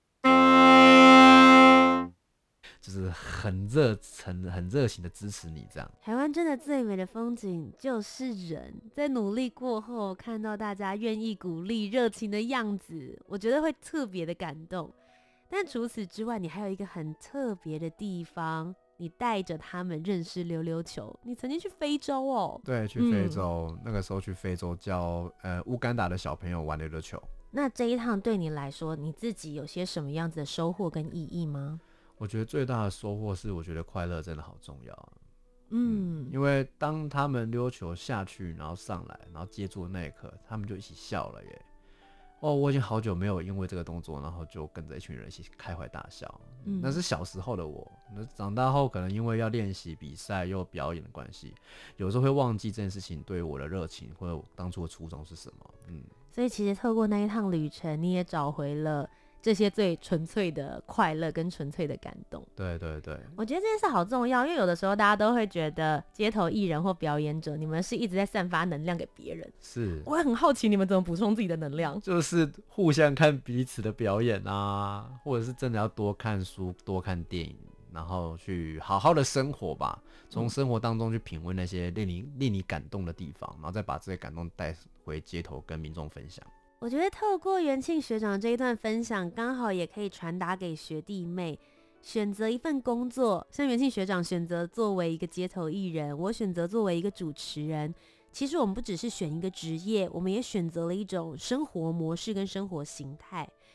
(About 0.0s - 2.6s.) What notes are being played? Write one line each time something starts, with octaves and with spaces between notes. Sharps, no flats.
F2 C4